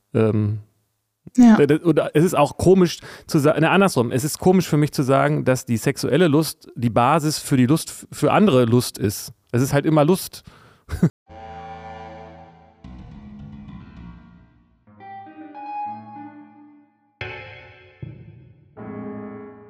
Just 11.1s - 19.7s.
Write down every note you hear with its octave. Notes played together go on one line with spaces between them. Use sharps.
E2 A2 G5
B1
D#1
C#2
G1
C#2
A#1
E2
A#1
G#2
G4
D#4
D4
G#5
G#5
A2
D4
F#4 A4 C5 D5 G#5
A#1 F2 A2 G#3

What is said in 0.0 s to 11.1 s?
Ähm, ja. Oder es ist auch komisch zu sagen, ne, andersrum, es ist komisch für mich zu sagen, dass die sexuelle Lust die Basis für die Lust, für andere Lust ist. Es ist halt immer Lust.